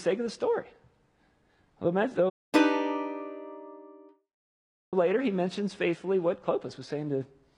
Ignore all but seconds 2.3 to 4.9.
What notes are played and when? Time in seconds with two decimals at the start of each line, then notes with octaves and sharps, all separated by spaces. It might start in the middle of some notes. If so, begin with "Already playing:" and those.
2.54 D4 D#4 G4 B4 D#5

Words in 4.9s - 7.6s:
later he mentions faithfully what Cleopas was saying to